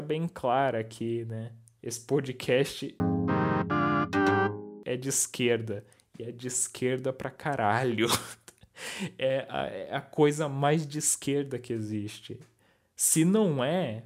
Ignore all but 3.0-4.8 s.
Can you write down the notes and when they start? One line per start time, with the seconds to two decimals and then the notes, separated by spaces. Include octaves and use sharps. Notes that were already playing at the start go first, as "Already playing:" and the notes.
Already playing: F2 G#2
3.28 C3 D#3 G3 A#3
3.70 D3 G#3 D4 F4
4.13 G2 G3 D4 G4
4.26 G#2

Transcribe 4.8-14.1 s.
é de esquerda. E é de esquerda pra caralho. é, a, é a coisa mais de esquerda que existe. Se não é,